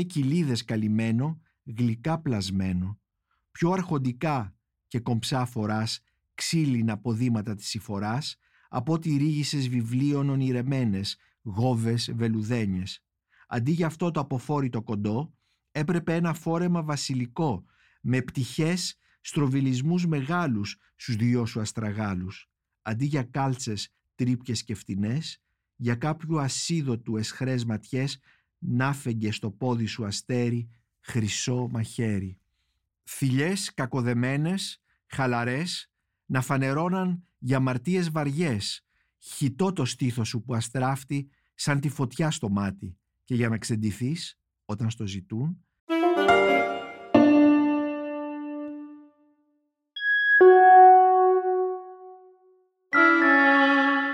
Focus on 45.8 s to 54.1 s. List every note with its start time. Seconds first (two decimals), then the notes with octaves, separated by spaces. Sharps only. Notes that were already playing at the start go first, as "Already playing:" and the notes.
45.90 E4
46.03 F4
46.17 G3 D4
46.28 A#4 F5
46.47 E3 A#3 C#4
47.14 D4
49.96 G#6
50.41 F#4
52.93 D4 E4 E6 F6 B6
53.22 C#4 A6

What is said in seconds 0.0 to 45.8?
κοιλίδες καλυμμένο, γλυκά πλασμένο. Πιο αρχοντικά και κομψά φοράς ξύλινα ποδήματα της συφοράς από ότι ρίγησες βιβλίων ονειρεμένες, γόβες, βελουδένιες. Αντί για αυτό το αποφόρητο κοντό, έπρεπε ένα φόρεμα βασιλικό, με πτυχές στροβιλισμούς μεγάλους στους δυο σου αστραγάλους. Αντί για κάλτσες τρύπκες και φτηνές, για κάποιου ασίδωτου εσχρές ματιές, να φεγγε στο πόδι σου αστέρι, χρυσό μαχαίρι. Θηλιές κακοδεμένες, χαλαρές, να φανερώναν για μαρτίες βαριές, χιτό το στήθος σου που αστράφτει σαν τη φωτιά στο μάτι και για να ξεντηθείς όταν στο ζητούν,